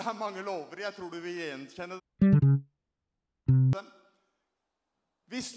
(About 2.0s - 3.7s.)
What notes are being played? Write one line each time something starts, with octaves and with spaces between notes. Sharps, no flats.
G3
D3
C#3
C3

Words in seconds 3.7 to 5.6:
dem. Hvis